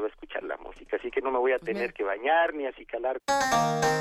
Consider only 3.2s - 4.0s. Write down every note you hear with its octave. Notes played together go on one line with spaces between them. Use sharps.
C#4
C4
D#3 A#3
D#3 C4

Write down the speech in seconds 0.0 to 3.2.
va a escuchar la música. Así que no me voy a pues tener que bañar ni acicalar